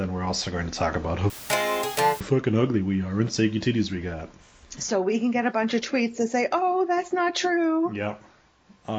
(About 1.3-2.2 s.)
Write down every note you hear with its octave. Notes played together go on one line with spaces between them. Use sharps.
G#3 C4 F4
G#4
D3 F3